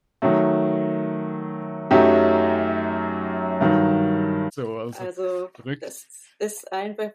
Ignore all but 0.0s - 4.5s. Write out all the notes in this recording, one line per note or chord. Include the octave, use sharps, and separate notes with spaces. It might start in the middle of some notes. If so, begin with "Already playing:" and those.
D#3 F#3 A3
F#2 F#3 A3 D#4 G4
G2 D#3 F#3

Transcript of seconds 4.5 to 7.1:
So. Also, also das ist einfach